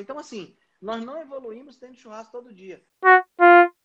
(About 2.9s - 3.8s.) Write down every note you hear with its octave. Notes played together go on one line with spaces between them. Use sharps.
F#4
F4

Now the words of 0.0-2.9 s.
Então, assim, nós não evoluímos tendo churrasco todo dia.